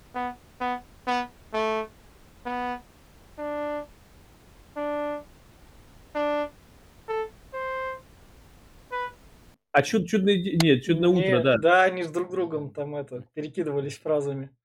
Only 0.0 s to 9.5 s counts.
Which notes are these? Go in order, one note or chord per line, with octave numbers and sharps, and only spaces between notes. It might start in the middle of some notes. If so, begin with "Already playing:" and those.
B3
B3
B3
A3
B3
D4
D4
D4
A4
C5
B4